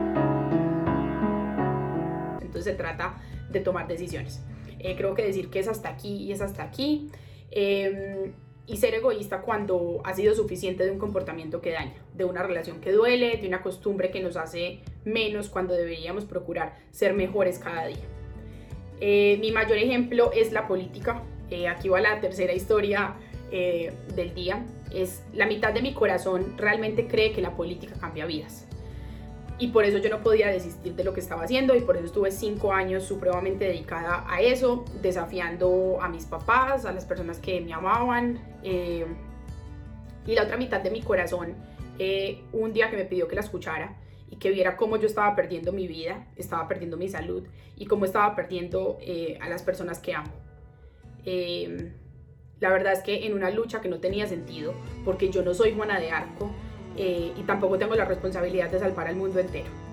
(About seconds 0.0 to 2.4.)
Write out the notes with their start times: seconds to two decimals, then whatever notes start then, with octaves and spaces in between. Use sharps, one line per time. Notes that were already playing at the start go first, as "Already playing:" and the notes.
Already playing: C#2 G#3 E4 F#4
0.15 C#3 D#4
0.51 E3
0.86 C#2
1.22 G#3
1.58 C#3 F#4
1.94 E3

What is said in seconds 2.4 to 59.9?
Entonces se trata de tomar decisiones. Eh, creo que decir que es hasta aquí y es hasta aquí. Em, y ser egoísta cuando ha sido suficiente de un comportamiento que daña, de una relación que duele, de una costumbre que nos hace menos cuando deberíamos procurar ser mejores cada día. Eh, mi mayor ejemplo es la política. Eh, aquí va la tercera historia eh, del día. Es la mitad de mi corazón realmente cree que la política cambia vidas. Y por eso yo no podía desistir de lo que estaba haciendo y por eso estuve cinco años supremamente dedicada a eso, desafiando a mis papás, a las personas que me amaban. Eh, y la otra mitad de mi corazón, un día que me pidió que la escuchara y que viera cómo yo estaba perdiendo mi vida, estaba perdiendo mi salud y cómo estaba perdiendo a las personas que amo. La verdad es que en una lucha que no tenía sentido, porque yo no soy Juana de Arco, y tampoco tengo la responsabilidad de salvar al mundo entero.